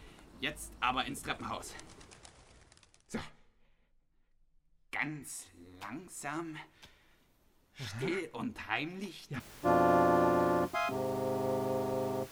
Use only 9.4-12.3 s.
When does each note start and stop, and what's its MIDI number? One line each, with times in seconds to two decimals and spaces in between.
9.64 10.64 41
9.64 10.64 47
9.64 10.64 53
9.64 10.64 62
9.64 10.64 65
10.74 10.88 76
10.74 10.88 77
10.74 10.88 80
10.74 10.88 84
10.74 10.88 87
10.89 12.22 44
10.89 12.22 48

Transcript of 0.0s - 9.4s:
Jetzt aber ins Treppenhaus. So. Ganz langsam, still und heimlich ja?